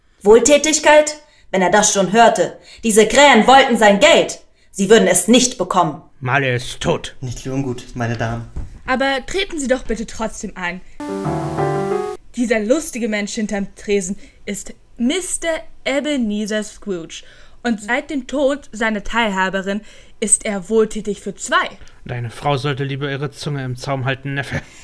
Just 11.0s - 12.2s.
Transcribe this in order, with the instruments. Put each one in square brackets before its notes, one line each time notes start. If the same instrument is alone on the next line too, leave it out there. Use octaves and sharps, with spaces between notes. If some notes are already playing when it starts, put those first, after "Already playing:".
Already playing: [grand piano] D4
G3
D#2 E4 F#4
D#2
D3 F4 G4
G3
F#4 G#4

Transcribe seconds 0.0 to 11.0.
Wohltätigkeit? Wenn er das schon hörte. Diese Krähen wollten sein Geld. Sie würden es nicht bekommen. Marley ist tot. Nicht so ungut, meine Damen. Aber treten Sie doch bitte trotzdem ein.